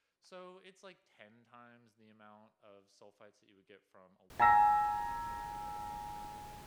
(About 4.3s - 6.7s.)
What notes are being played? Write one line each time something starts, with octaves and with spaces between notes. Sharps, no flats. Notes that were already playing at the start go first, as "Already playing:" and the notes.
G#5 A#5 E6 A#6